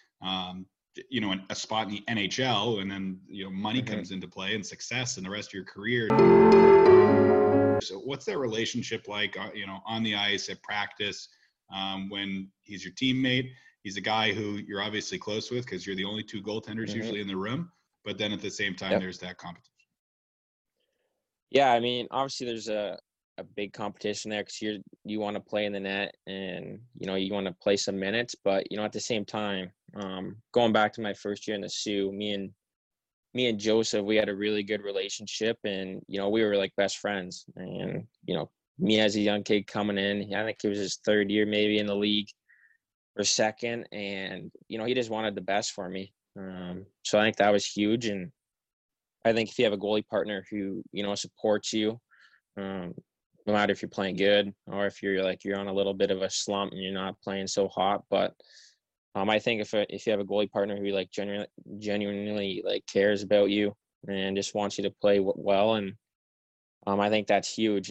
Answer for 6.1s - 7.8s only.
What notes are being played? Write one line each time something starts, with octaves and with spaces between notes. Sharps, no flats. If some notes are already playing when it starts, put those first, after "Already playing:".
Already playing: C3 A3 C#4
F3 G4
A3
G4
A3
G#2 F#4
C#4
G#2
C#4